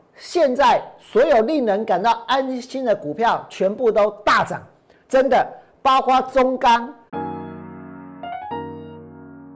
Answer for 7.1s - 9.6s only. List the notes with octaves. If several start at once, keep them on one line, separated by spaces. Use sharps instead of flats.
F#2 D#3 F#3 A#3 G#5
F5
F#5
G#5
F#2 D#3 A#3 A#5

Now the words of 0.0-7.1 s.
现在所有令人感到安心的股票全部都大涨，真的，包括中钢，